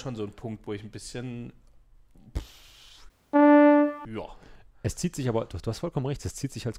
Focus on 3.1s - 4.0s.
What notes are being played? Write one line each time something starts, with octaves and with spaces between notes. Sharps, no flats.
D4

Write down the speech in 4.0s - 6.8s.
ja, Es zieht sich aber, du, du hast vollkommen recht, es zieht sich als